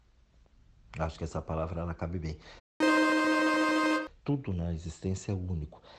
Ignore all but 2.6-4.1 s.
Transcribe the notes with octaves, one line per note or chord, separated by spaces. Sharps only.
D#4 C5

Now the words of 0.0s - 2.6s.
Acho que essa palavra ela cabe bem.